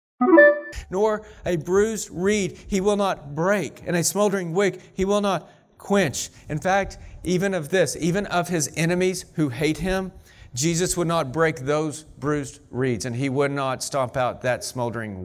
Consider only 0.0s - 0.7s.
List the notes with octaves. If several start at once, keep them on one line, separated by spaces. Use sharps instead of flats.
B3
F#4
E4
D5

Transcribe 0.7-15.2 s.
Nor a bruised reed he will not break, and a smoldering wick he will not quench. In fact, even of this, even of his enemies who hate him, Jesus would not break those bruised reeds, and he would not stomp out that smoldering